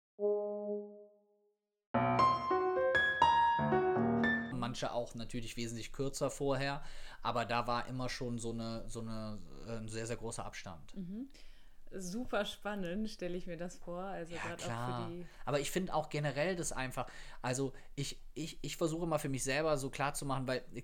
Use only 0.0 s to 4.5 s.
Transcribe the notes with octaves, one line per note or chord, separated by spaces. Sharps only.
G#3
B1
C6
F#4
C5
G#6
A#5
D2
F#4
D#1
A6